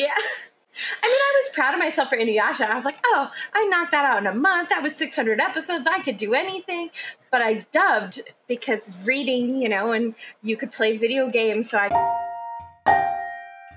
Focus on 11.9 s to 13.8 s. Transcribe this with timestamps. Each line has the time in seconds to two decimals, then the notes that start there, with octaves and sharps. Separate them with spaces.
11.91 F5 A#5
12.86 F5 G5 A#6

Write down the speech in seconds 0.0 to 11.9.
Yeah. I mean, I was proud of myself for Inuyasha. I was like, oh, I knocked that out in a month. That was 600 episodes. I could do anything. But I dubbed because reading, you know, and you could play video games, so I